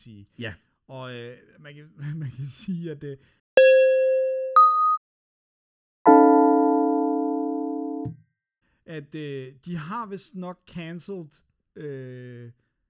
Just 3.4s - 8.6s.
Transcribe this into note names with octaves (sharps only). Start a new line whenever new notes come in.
C5
D#6
C#4 D#4 A4 F5 A5 B5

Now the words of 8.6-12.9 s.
at øh, de har vist nok cancelled øh,